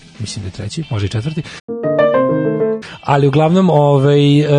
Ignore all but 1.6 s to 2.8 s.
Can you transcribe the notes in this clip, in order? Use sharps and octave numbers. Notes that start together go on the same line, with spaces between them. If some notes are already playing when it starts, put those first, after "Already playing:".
A#3
D3 D#5
A#3 D5
C3 C5
D#3
A3
A3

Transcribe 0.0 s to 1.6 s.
mislim da je treći, može i četvrti,